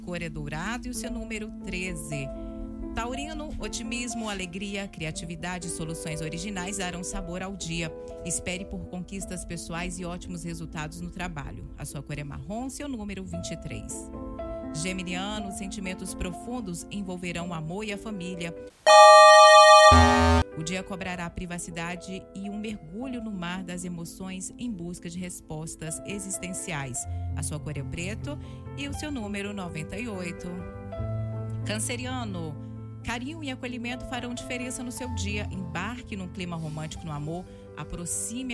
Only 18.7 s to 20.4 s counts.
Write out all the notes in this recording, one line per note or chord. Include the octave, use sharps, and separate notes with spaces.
D#5 G#5 D6
E2